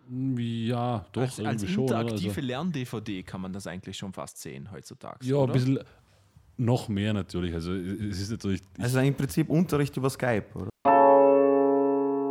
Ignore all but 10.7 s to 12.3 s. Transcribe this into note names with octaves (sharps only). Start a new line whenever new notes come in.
C#3 A4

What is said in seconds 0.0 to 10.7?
Ja, doch, Als, als irgendwie schon. oder? interaktive Also, Lern-DVD kann man das eigentlich schon fast sehen heutzutage. ja, oder? ein bisschen noch mehr natürlich. Also es ist natürlich. ich- Also im Prinzip Unterricht über Skype, oder?